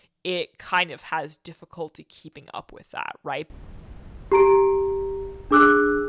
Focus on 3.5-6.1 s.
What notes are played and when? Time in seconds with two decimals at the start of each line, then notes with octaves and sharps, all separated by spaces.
4.32 G4 A#5 D7
5.51 D4 G#4 D6 E6 F#6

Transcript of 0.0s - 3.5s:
it kind of has difficulty keeping up with that, right?